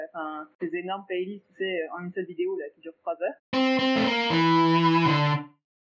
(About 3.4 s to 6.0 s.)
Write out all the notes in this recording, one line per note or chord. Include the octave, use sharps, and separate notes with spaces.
C4
C4
A3
A#3
E3
D3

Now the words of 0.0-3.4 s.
Enfin, ces énormes playlists, tu sais, en une seule vidéo, là, qui dure 3 heures.